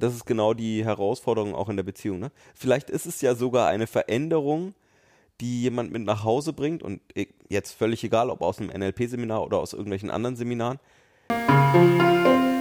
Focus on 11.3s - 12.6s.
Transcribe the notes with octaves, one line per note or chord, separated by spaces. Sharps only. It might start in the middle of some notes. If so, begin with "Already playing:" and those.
Already playing: A#3
C#3
F3
F4
C4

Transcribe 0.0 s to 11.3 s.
Das ist genau die Herausforderung auch in der Beziehung. Ne? Vielleicht ist es ja sogar eine Veränderung, die jemand mit nach Hause bringt und eh, jetzt völlig egal, ob aus einem NLP-Seminar oder aus irgendwelchen anderen Seminaren,